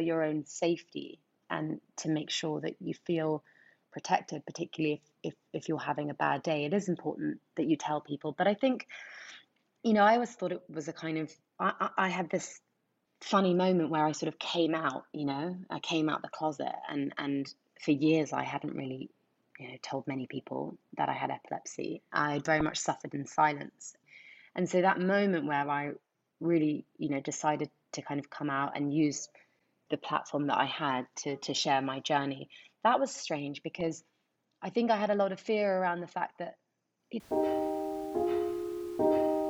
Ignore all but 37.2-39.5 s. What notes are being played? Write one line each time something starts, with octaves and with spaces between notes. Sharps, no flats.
D#4 G4
F4 G#4
D#4 G4